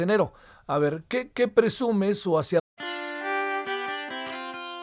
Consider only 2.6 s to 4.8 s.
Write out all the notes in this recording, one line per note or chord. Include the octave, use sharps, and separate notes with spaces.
D4 F4
G4
B3 G4
D4
C4 E4
G4
F4
F4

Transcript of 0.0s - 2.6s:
enero. A ver, ¿qué, ¿qué, presumes o hacia